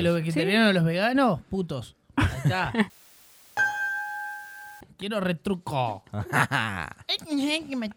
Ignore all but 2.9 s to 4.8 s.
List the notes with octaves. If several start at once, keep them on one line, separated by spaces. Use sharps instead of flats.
G#5 G6